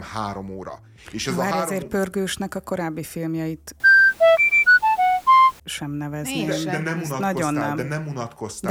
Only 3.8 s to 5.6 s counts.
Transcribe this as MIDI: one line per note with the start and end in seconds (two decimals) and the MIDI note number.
3.84 4.08 91
4.21 4.37 76
4.38 4.48 98
4.52 4.62 98
4.66 4.76 90
4.83 4.96 81
4.98 5.16 78
5.27 5.47 84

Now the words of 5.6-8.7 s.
sem nevezném. De, de nem unatkoztál, Nagyon nem. de nem unatkoztál.